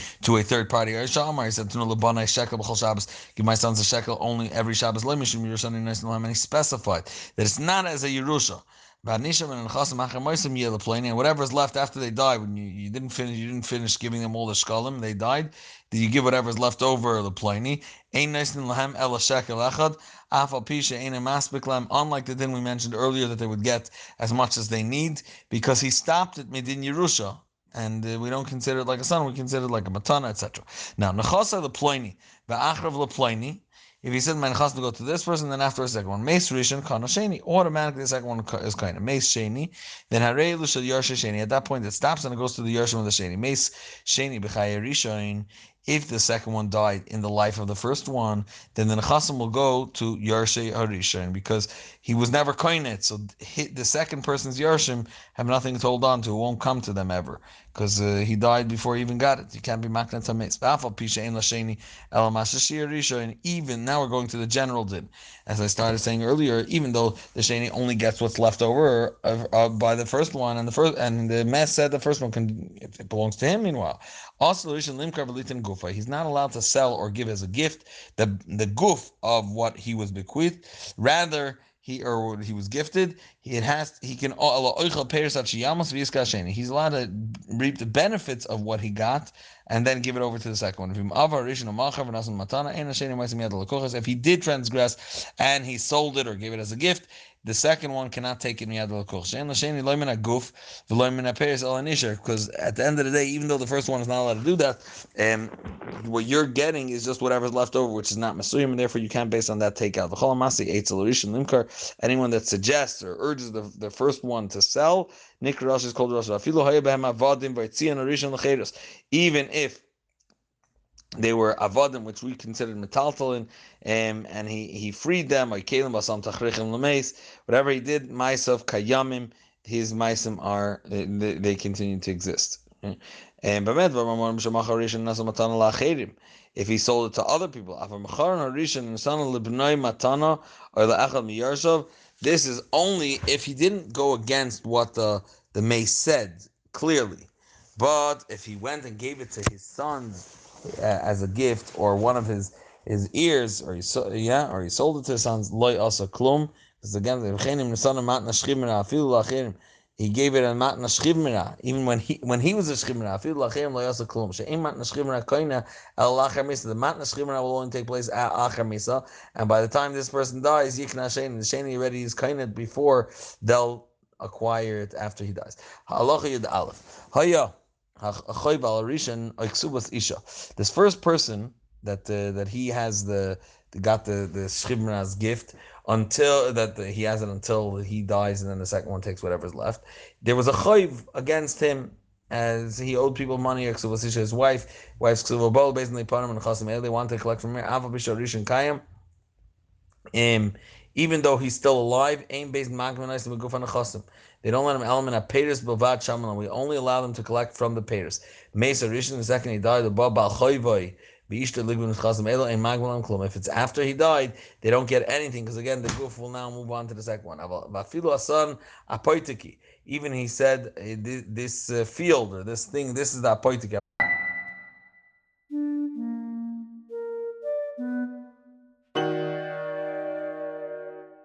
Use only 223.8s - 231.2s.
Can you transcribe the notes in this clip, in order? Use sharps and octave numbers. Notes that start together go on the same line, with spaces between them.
B6
D4
A#3
A#4
D5
B3
D#3 F#4 D5 F#7